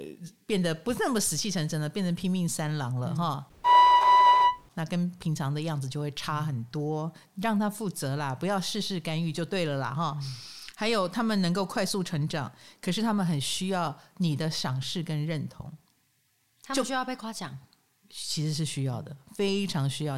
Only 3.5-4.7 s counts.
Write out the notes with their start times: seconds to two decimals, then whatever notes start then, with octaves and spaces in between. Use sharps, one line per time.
3.67 B5
4.05 B5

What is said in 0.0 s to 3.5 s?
变得不是那么死气沉沉的，变成拼命三郎了哈、哦。